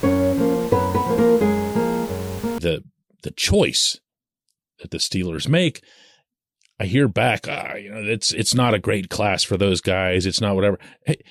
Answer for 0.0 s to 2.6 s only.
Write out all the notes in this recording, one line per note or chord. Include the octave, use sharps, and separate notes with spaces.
F#2 C#4 C#5
F3 A#3
F#2 B3 B4
B3 B4
F3 A#3
A#3 A#4
F#2 G#3 G#4
F3 A#3
F#2
A#3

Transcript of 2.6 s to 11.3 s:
the, the choice that the Steelers make, I hear back, ah, you know, it's it's not a great class for those guys. It's not whatever. Hey,